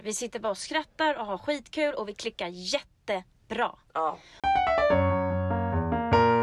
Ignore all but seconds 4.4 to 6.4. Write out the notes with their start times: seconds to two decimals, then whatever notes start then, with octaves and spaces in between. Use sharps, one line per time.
4.44 G5
4.56 F#5
4.67 E5
4.78 D5
4.90 F#2 C#5
5.10 F#2
5.30 F#2
5.50 A#3
5.72 E2
5.92 A#3
6.12 A#2 A#4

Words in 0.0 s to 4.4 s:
Vi sitter bara och skrattar och har skitkul och vi klickar jättebra. ja.